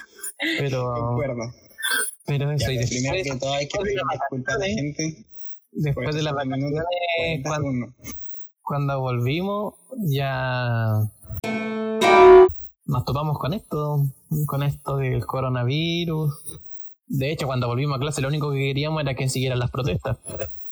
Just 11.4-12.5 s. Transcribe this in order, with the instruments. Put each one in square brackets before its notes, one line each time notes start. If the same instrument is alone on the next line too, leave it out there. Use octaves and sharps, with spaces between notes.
[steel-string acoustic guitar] A3
D#4 E4 F#4 D5 F5 G5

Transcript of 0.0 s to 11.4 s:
Pero. Pero eso, y después. que todo hay que pedir disculpas a la gente. Después de la vacaciones, cuando, cuando volvimos, ya